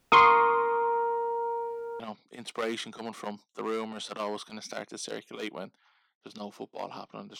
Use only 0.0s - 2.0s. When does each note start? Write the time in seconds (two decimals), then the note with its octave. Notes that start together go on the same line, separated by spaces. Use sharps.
0.12 A#4 C6 C#6 D#6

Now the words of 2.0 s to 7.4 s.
know inspiration coming from the rumors that always going to start to circulate when there's no football happening, there's